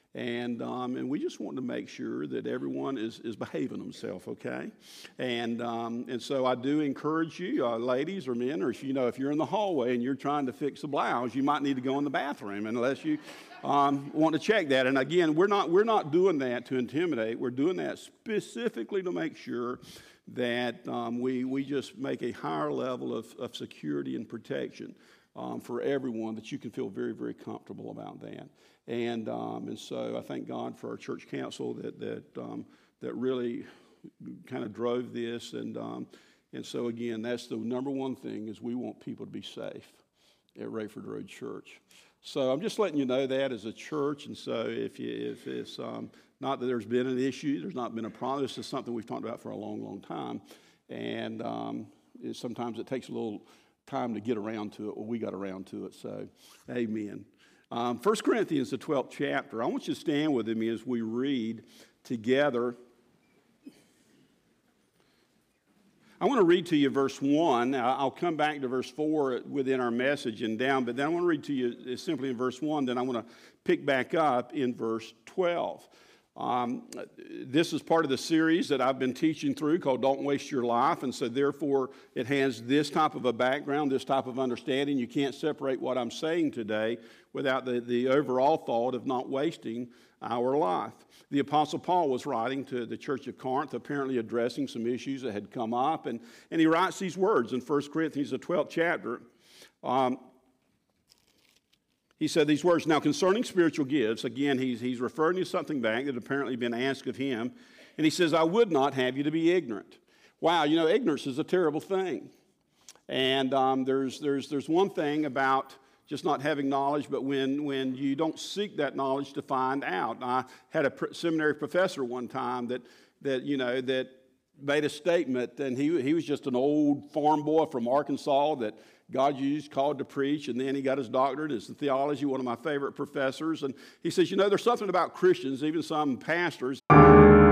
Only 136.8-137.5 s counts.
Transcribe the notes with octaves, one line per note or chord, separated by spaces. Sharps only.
D#2 D3 G#3 D6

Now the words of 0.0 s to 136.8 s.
And, um, and we just want to make sure that everyone is, is behaving themselves, okay? And, um, and so I do encourage you, uh, ladies or men, or if you know, if you're in the hallway and you're trying to fix a blouse, you might need to go in the bathroom unless you um, want to check that. And again, we're not, we're not doing that to intimidate. We're doing that specifically to make sure that um, we, we just make a higher level of, of security and protection um, for everyone that you can feel very, very comfortable about that. And, um, and so I thank God for our church council that, that, um, that really kind of drove this. And, um, and so, again, that's the number one thing is we want people to be safe at Rayford Road Church. So I'm just letting you know that as a church. And so if, you, if it's um, not that there's been an issue, there's not been a problem, this is something we've talked about for a long, long time. And um, it, sometimes it takes a little time to get around to it. Well, we got around to it. So, amen. Um, 1 Corinthians, the 12th chapter. I want you to stand with me as we read together I want to read to you verse 1. I'll come back to verse 4 within our message and down, but then I want to read to you simply in verse 1. Then I want to pick back up in verse 12. Um, this is part of the series that I've been teaching through called Don't Waste Your Life. And so, therefore, it has this type of a background, this type of understanding. You can't separate what I'm saying today without the, the overall thought of not wasting our life. The Apostle Paul was writing to the church of Corinth, apparently addressing some issues that had come up. And, and he writes these words in 1 Corinthians, the 12th chapter. Um, he said these words Now, concerning spiritual gifts, again, he's, he's referring to something back that had apparently been asked of him. And he says, I would not have you to be ignorant. Wow, you know, ignorance is a terrible thing. And um, there's, there's, there's one thing about just not having knowledge, but when, when you don't seek that knowledge to find out. I had a seminary professor one time that, that you know, that made a statement, and he, he was just an old farm boy from Arkansas that God used, called to preach, and then he got his doctorate in theology, one of my favorite professors. And he says, you know, there's something about Christians, even some pastors.